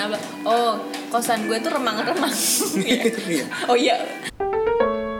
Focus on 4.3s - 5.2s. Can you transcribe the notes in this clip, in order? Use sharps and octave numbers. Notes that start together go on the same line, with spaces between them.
G4
A4
A#4
A3 C#5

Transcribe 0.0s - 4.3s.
apa oh kosan gue tuh remang-remang. Iya. oh iya